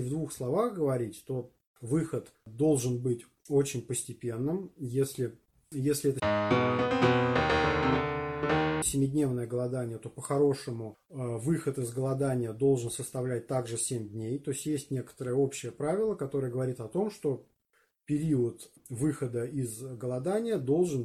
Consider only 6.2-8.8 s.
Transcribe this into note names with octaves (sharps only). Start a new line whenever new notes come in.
G#2 G#3
B2 B3
B3
C4
B2 B3
D#2 D#3
D#2 D#3
D3
C3
D3
D3
D#2 D#3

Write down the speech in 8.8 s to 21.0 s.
семидневное голодание, то по-хорошему э, выход из голодания должен составлять также 7 дней. То есть есть некоторое общее правило, которое говорит о том, что период выхода из голодания должен